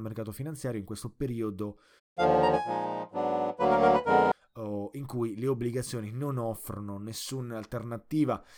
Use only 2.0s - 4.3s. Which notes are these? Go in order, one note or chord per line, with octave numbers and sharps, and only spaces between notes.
D#2 D3 F3 F5
A#5
G#5
A#2 F3 G#3 D#4
G#2 F#3 B3 D4
D2 D3 F#3 A#3 B4
A#4
A#4
B4
F2 D3 G#3 B3 A#4